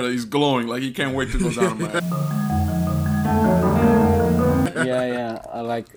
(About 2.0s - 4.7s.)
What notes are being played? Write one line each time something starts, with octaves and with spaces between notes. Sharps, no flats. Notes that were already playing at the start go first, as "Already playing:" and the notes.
Already playing: F3
D3
G#3
F2
F3
D3
G#3
F2 A3
F3 F#3
D3 G3
A#3
G#3 A3
F2 A#3
F3
D3 B3
C4